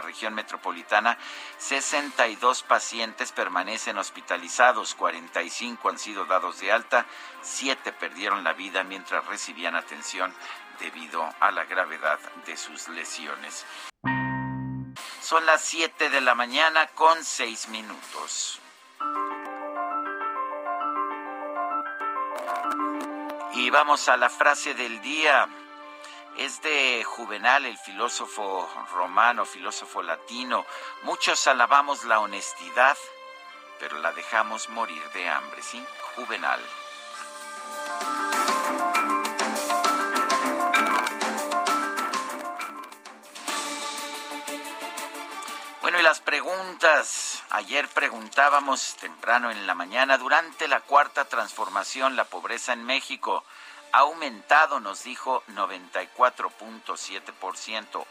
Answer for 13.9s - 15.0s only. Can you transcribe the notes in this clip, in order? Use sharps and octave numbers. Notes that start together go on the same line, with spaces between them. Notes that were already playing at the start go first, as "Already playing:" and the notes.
C2 C4 A#5